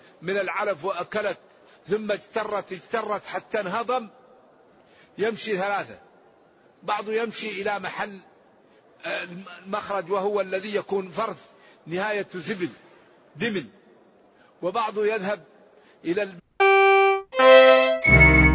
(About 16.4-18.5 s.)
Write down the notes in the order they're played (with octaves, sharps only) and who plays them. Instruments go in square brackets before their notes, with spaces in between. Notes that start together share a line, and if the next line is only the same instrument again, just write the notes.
[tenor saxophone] G4
[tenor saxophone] C4 [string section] C5 E5
[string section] C2 D#3 C#7 [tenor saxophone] E4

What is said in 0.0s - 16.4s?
من العلف وأكلت ثم اجترت اجترت حتى انهضم يمشي ثلاثة. بعض يمشي إلى محل آه، المخرج وهو الذي يكون فرث نهاية زبل دمن. وبعض يذهب إلى